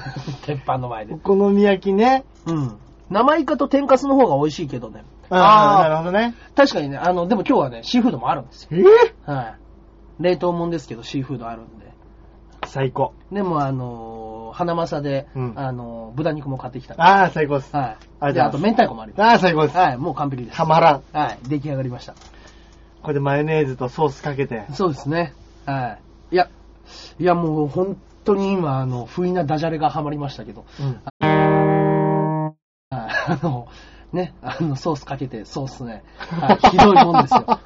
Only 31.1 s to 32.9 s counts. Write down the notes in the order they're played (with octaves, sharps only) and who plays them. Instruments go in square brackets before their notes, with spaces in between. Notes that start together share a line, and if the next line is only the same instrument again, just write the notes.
[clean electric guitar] D#3 [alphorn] G3